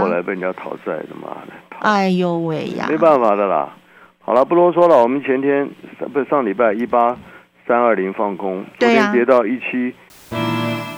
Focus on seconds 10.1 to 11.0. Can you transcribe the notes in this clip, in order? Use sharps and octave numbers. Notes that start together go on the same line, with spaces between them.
A#2 D#3 E3 G#3 D4 E4 E7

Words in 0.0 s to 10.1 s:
后来被人家讨债的嘛。哎呦喂呀！没办法的啦。好了，不啰嗦了。我们前天不上礼拜一八。三二零放空，昨天跌到一七